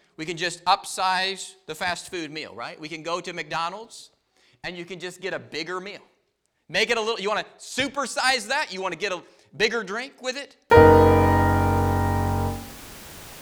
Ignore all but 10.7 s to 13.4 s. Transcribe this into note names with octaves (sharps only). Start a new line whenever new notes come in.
F#1 D#4 A#4 B4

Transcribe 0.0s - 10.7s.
We can just upsize the fast food meal, right? We can go to McDonald's and you can just get a bigger meal. Make it a little, you want to supersize that? You want to get a bigger drink with it?